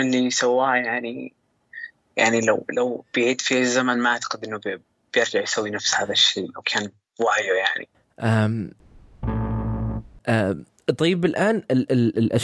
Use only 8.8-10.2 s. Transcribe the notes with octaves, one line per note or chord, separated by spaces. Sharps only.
A#1 A2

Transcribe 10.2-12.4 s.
أم طيب الآن ال ال ال